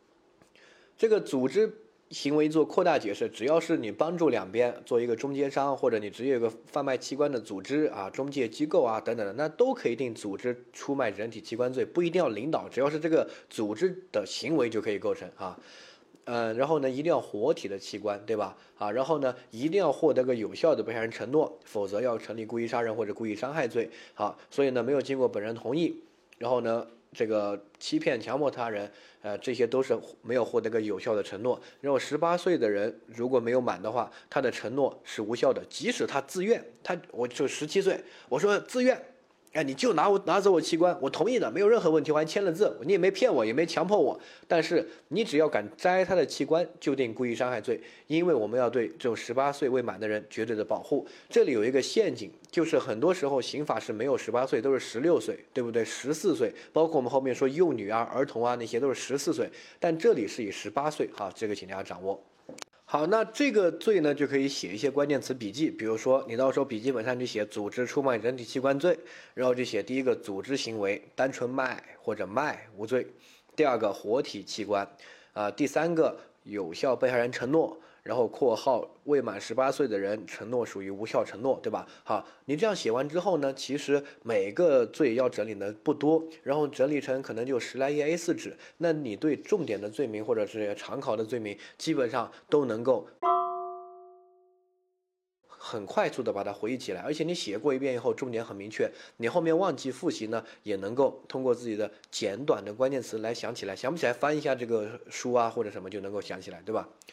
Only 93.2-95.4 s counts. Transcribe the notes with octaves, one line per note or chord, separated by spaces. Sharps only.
F#4 F5 B5 C#6 D6 E6